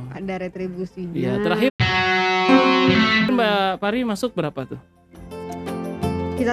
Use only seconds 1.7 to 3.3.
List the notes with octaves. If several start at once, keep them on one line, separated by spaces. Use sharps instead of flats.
F#3
C4
F#3
A3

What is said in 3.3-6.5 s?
Mbak Pari masuk berapa tuh kita